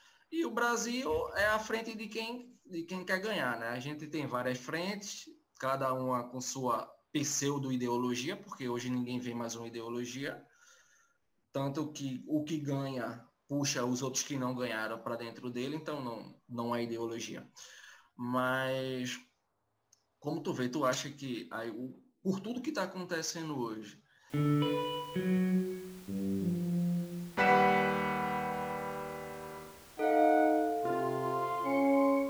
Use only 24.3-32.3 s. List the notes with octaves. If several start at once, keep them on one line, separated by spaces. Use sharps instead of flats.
D3
B4
F#3
G2
F3
D#2 G3 B4 F#5 B6 E7
D#4 A4 F5 F#5
C3 F4 C6
C#4 C#7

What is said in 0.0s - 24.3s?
e o Brasil é a frente de quem, de quem quer ganhar. Né? A gente tem várias frentes, cada uma com sua pseudo-ideologia, porque hoje ninguém vê mais uma ideologia, tanto que o que ganha puxa os outros que não ganharam para dentro dele, então não, não é ideologia. Mas, como tu vê, tu acha que aí, o, por tudo que está acontecendo hoje,